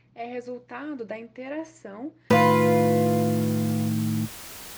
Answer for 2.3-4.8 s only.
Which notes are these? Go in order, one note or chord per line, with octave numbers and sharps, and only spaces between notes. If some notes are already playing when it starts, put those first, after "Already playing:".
A2 D#3 F4 B4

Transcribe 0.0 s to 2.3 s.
é resultado da interação